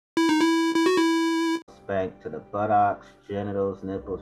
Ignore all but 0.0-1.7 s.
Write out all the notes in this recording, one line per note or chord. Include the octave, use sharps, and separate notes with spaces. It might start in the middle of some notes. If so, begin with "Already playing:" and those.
E4
D#4
E4
E4
F#4
E4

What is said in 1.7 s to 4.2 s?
spank to the buttocks, genitals, nipples,